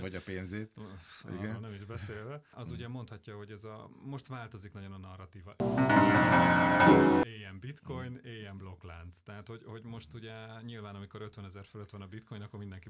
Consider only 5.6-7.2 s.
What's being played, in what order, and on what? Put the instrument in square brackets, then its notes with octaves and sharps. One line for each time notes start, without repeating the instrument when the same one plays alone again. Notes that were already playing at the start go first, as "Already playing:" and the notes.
Already playing: [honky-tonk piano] C2 A#2 G3
[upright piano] C3
G#2
G2
F2
F2
F2
[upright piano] F#2 [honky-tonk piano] D#3 G#3 C#4 F#4 B4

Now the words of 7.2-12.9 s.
Éljen bitcoin, éljen blokklánc. Tehát, hogy, hogy most ugye nyilván, amikor 50 ezer fölött van a bitcoin, akkor mindenki